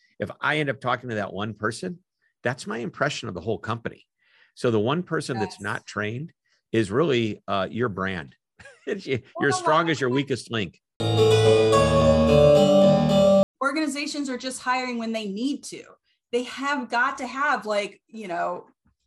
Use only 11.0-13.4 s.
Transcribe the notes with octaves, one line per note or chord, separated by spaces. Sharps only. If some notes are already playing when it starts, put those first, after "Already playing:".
Already playing: A1 A#4
A3
B4
A2
D#2 C#5
D#2
D3
G3
D#2
G3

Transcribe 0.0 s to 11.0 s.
If I end up talking to that one person, that's my impression of the whole company. So the one person yes. that's not trained is really uh, your brand you're well, as strong as your weakest link.